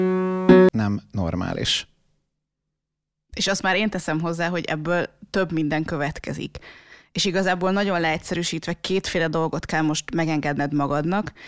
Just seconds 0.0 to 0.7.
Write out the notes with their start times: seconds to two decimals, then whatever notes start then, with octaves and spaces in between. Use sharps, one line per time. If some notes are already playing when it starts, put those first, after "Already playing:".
Already playing: F#3
0.49 F#3